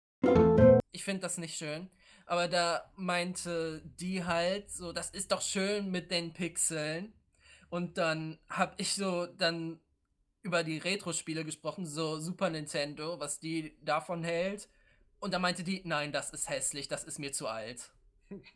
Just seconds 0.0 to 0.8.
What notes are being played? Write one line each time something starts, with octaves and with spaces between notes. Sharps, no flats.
B3 C4 F4 F5
E2 E3 A3 A4
E2 A#2 A3 B3 C5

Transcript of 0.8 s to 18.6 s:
Ich finde das nicht schön. Aber da meinte die halt so, das ist doch schön mit den Pixeln. Und dann habe ich so dann über die Retro-Spiele gesprochen, so Super Nintendo, was die davon hält. Und da meinte die, nein, das ist hässlich, das ist mir zu alt.